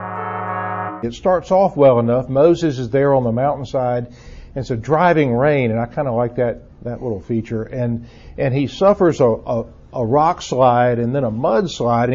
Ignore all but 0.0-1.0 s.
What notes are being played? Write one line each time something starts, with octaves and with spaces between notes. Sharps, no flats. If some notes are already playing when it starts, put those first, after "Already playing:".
Already playing: G#2 F#3
A4
C#5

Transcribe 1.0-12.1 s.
It starts off well enough. Moses is there on the mountainside, and it's a driving rain, and I kind of like that that little feature. And and he suffers a, a a rock slide and then a mud slide, and